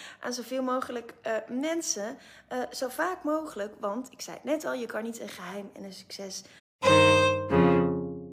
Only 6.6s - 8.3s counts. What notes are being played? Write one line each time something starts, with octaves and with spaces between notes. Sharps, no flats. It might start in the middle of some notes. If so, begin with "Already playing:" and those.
G2 D#3 C5
F2 C#3 F3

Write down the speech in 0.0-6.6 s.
aan zoveel mogelijk uh, mensen. Uh, zo vaak mogelijk. Want ik zei het net al, je kan niet een geheim en een succes